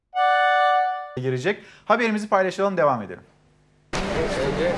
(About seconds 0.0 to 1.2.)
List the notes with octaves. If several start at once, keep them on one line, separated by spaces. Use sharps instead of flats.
D5 F#5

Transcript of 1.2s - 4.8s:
girecek. Haberimizi paylaşalım devam edelim.